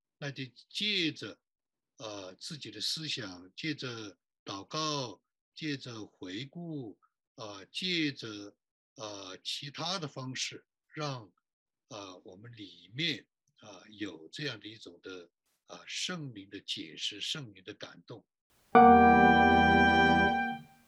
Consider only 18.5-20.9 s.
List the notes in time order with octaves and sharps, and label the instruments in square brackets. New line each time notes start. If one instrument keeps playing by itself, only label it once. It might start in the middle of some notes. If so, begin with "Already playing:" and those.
[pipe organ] E2 G3 [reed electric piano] A#3 F#5 D6 [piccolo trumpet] G5